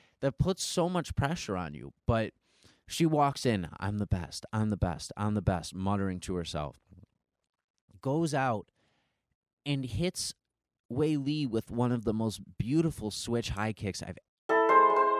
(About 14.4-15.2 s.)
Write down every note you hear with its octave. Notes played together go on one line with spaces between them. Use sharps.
E4 A4
G#3 C5
G#3
C5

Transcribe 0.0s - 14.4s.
that puts so much pressure on you. But she walks in i'm the best i'm the best i'm the best muttering to herself goes out and hits Weili with one of the most beautiful switch high kicks I've